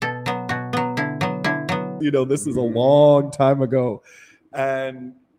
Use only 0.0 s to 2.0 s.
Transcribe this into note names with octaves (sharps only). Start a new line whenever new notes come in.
B2 A4
F#3 B3
B2 F#4
F#3 B3
D3 E4
F#3 B3
D3 E4
F#3 B3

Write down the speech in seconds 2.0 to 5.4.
you know this is a long time ago, and